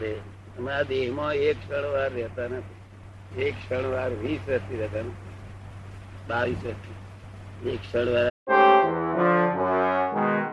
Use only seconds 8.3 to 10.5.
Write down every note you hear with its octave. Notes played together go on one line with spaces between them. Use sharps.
G#2 A3 C#4 G4 C5
E2 E3
D3 F3
F#2
B2 D#3 G#3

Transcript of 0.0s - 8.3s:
રહે. અમે આ દેહમાં એક ક્ષણ વાર રહેતા નથી. એક ક્ષણ વાર વીસ વર્ષથી રહેતા નથી. બાવીસ વર્ષથી. એક ક્ષણ વાર